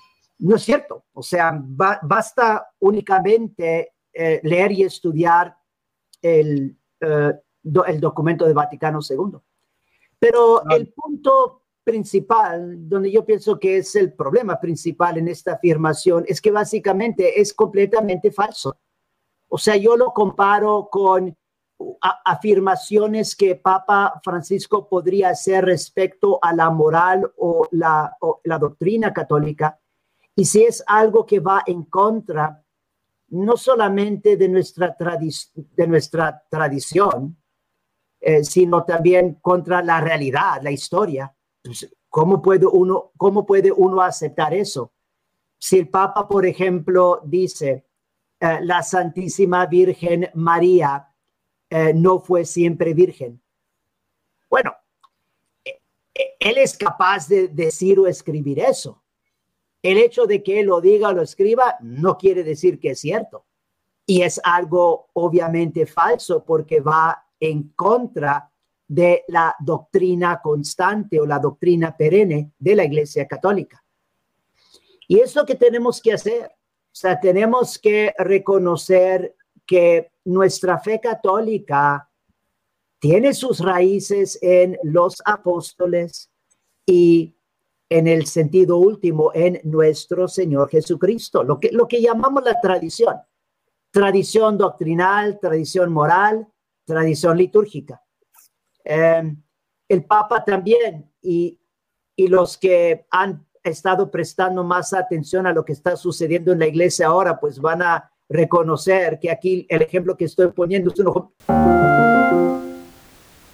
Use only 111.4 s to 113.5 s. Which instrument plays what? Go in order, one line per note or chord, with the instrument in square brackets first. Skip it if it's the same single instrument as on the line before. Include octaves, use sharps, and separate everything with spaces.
[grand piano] D#2
[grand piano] F3 [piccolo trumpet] F5
[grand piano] D3
A#3
C4
F3